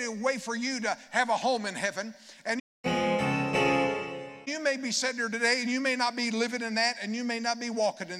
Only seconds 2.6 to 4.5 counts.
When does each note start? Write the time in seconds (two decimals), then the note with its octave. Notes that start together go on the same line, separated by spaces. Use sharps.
2.84 F3 G#3 B3
3.19 C#2 A4
3.53 C#3 F3 G#3 A4